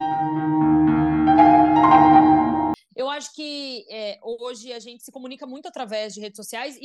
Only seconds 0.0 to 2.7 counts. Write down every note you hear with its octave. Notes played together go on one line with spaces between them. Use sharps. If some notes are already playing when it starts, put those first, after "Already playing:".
Already playing: D#3 G5 A#5
D#3
D#3
D#2
D#2
D#3
G5
D#3 F5 G#5
D#3
A#5
C6
D#2 G5 A#5
D#2 G5 A#5
D#2